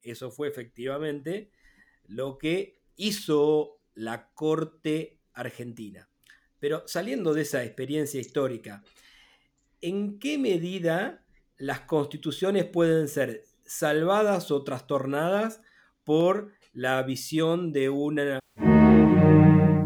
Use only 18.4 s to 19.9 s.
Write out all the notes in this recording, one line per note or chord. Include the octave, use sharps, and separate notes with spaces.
D#2 D#3 A3 D#4 F#4
G2 D#3 F#3